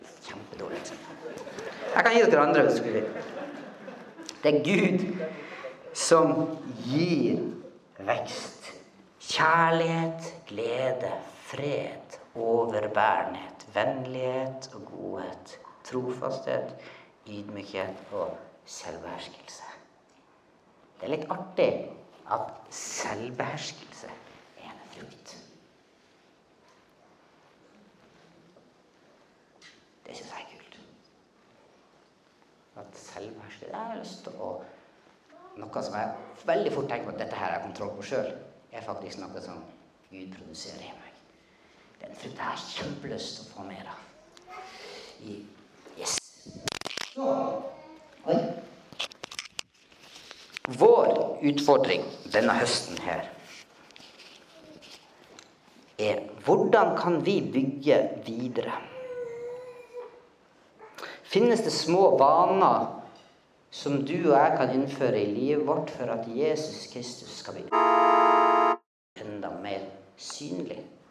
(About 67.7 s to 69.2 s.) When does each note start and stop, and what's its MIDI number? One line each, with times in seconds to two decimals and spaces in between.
67.72 68.72 58
67.72 68.72 64
67.72 68.72 65
67.72 68.72 68
67.72 68.72 69
67.72 68.72 82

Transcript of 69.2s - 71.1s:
enda mer synlig.